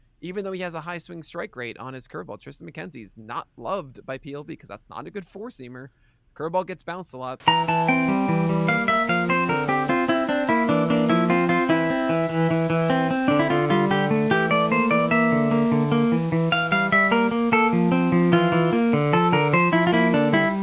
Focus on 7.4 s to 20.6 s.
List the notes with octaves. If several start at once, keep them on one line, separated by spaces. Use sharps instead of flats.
E3 A#5
E3 A5
C4 G5
G3
E3
G3
A#3 F5
A#3 E5
F3 F5
C4 C5
D3 A#4
C4 G4
C4 F4
C4 E4
C4 D4
A#3 E4
E3 D4
A#3 D4
F3 E4
C4 F4
C4 F4
E3 E4
C4
E3
E3
E3
E3
C4
C4
D3 D4
E4
D3 F4
G3 F4
D3 G4
A3
E3 G4
A3 D5
A#3 C5
E3 D5
A#3 E5
D3
A#3
D3
A#3
E3
E3
E3 F5
G3 F5
G3 E5
A#3 A#4
A#3
A#3 A4
F3
C4
F3
E3 F4
E3
A#3
D3
F3 A4
D3 A#4
F3 C5
F3 E4
F4
A#3 E4
D3 D4
G3 E4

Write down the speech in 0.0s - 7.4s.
Even though he has a high swing strike rate on his curveball, Triston McKenzie's not loved by PLV because that's not a good four seamer. Curveball gets bounced a lot.